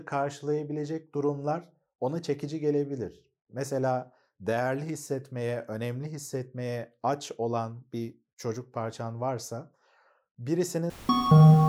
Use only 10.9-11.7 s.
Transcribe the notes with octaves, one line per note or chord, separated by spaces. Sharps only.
B3 C#6
D#3